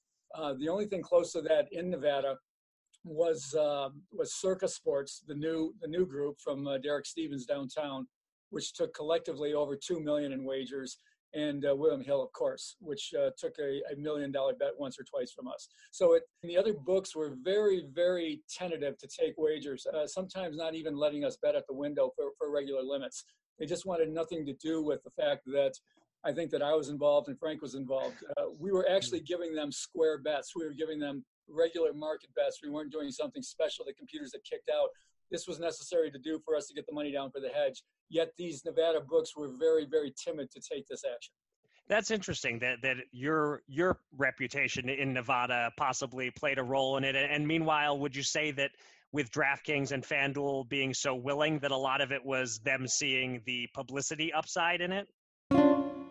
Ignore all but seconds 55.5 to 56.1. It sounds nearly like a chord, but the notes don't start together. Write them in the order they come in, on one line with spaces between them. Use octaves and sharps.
C#4 F4 D4